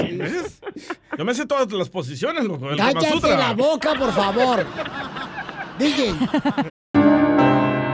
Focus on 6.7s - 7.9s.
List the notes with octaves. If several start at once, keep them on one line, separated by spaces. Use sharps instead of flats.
C#2 D4
D#4
D4
C3 C4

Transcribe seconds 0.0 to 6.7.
¿Ves? Yo me sé todas las posiciones, loco. Cállate la boca, por favor. DJ,